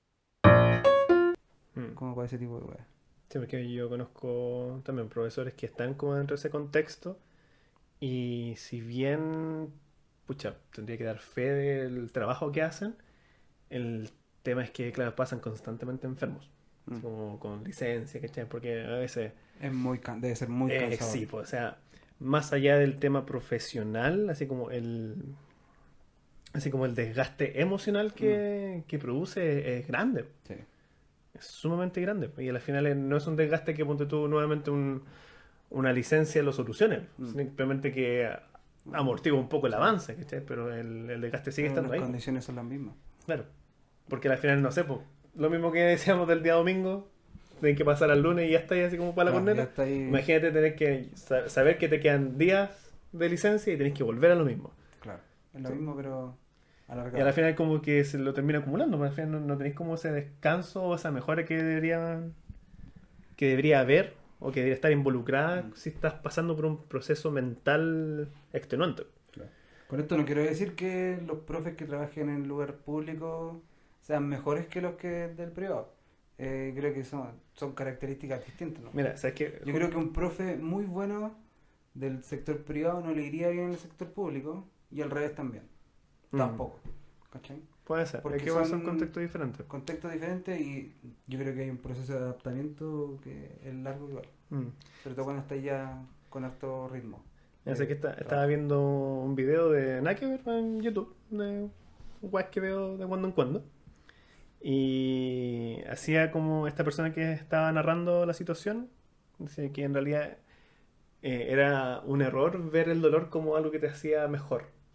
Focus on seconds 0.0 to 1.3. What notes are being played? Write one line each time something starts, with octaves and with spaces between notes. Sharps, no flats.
A#1
C#5
F4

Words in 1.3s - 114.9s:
Mm. como para ese tipo de cosas. Sí, porque yo conozco también profesores que están como dentro de ese contexto y si bien, pucha, tendría que dar fe del trabajo que hacen, el tema es que, claro, pasan constantemente enfermos, Mm. como con licencia, ¿cachai? Porque a veces, Es muy, debe ser muy eh, cansado. sí, pues, o sea, más allá del tema profesional, así como el, así como el desgaste emocional que, que produce es grande. Sí. es sumamente grande. Y al final no es un desgaste que ponte tú nuevamente un- una licencia lo solucione. Mm. Simplemente que amortigua un poco el avance, ¿cachai? Pero el, el desgaste sigue Pero estando las ahí. condiciones son las mismas. Claro. Porque al final, no sé, pues, lo mismo que decíamos del día domingo, tienen que pasar al lunes y ya está ahí así como para la Claro, corneta. ahí. Imagínate tener que sa- saber que te quedan días de licencia y tenés que volver a lo mismo. Claro, es lo Sí. mismo, pero alargado. Y al final como que se lo termina acumulando, porque al final no, no tenéis como ese descanso o esa mejora que debería, que debería haber o que debería estar involucrada Mm. si estás pasando por un proceso mental extenuante. Con esto no quiero decir que los profes que trabajen en lugar público sean mejores que los que del privado. Eh, creo que son, son características distintas. ¿no? Mira, ¿sabes qué? Yo creo que un profe muy bueno del sector privado no le iría bien en el sector público y al revés también. Mm. Tampoco. ¿Cachai? Puede ser, Porque es que son son- contextos diferentes. Contexto diferente y yo creo que hay un proceso de adaptamiento que es largo igual. Mm. Sobre todo cuando está ya con alto ritmo. Ya sé que está- Eh, estaba viendo un video de nada que ver en YouTube, de weas que veo de cuando en cuando. Y hacía como esta persona que estaba narrando la situación, que en realidad eh, era un error ver el dolor como algo que te hacía mejor.